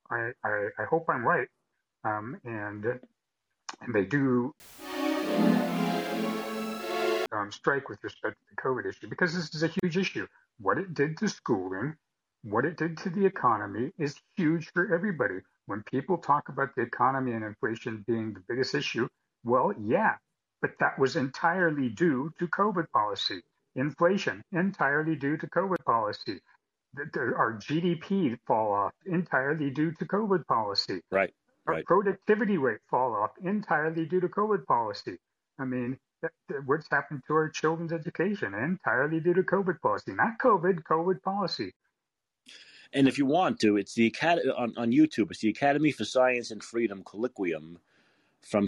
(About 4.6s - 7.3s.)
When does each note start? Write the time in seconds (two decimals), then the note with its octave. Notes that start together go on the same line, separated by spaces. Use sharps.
4.77 C#4 D#4 F#4 D5 D#5
5.19 F3 G#3 A3 B3 D4 F4
5.63 C4 E4 G#4 F5 G5
6.03 A3 C#5
6.43 E6
6.75 F4 F#4 A4 C#5 E5 F5